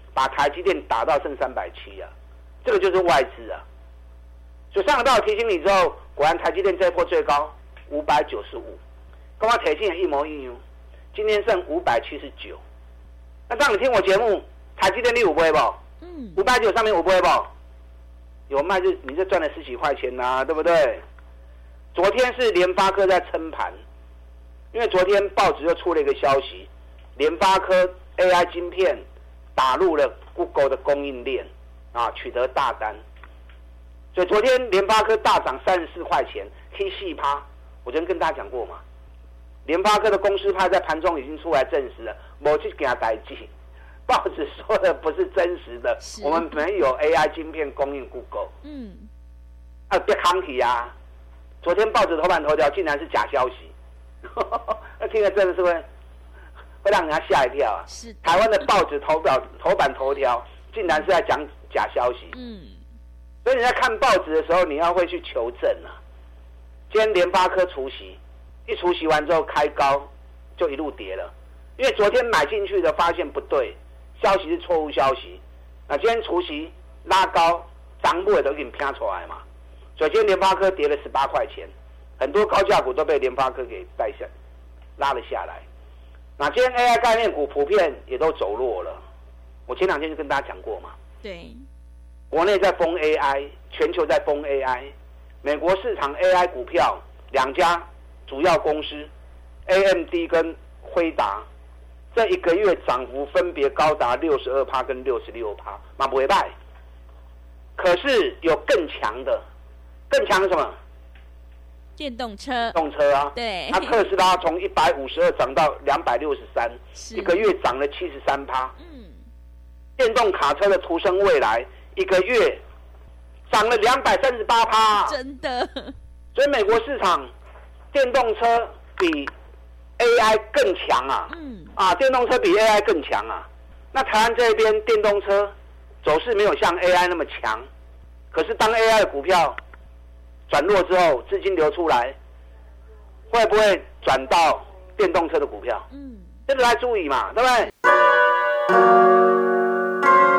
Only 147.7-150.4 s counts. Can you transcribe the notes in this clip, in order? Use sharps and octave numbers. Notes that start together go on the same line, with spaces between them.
B4 C#5 D5 G#5
F#3 A#3
C#4 C5